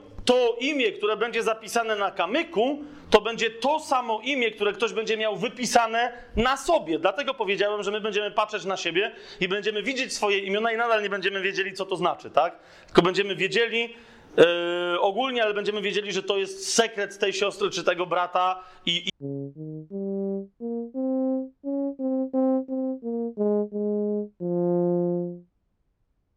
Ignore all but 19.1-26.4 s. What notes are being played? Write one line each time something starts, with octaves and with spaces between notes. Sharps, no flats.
C#3
D#3
G3
A#3
C4
C#4
C4
C4
C4
A#3
G#3
G#3
F3